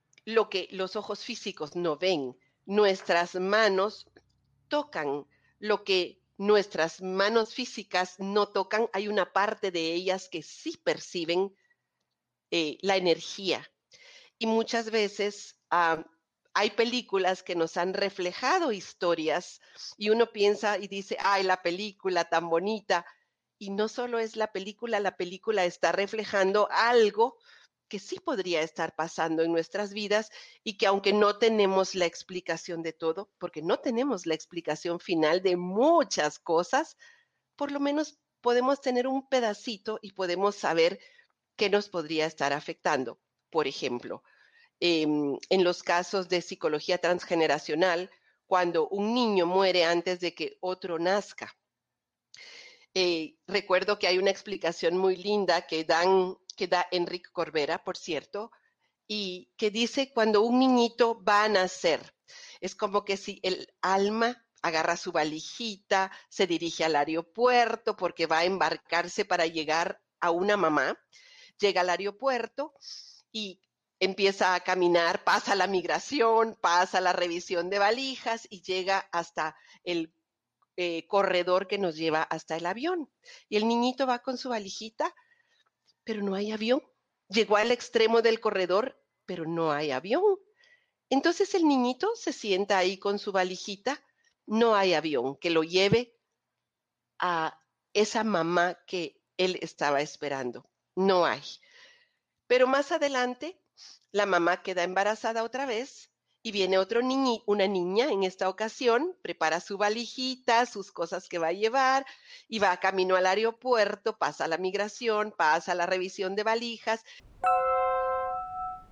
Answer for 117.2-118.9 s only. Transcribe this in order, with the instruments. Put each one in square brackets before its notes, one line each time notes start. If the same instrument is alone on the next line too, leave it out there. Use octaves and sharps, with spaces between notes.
[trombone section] C5 [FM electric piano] F#5 E6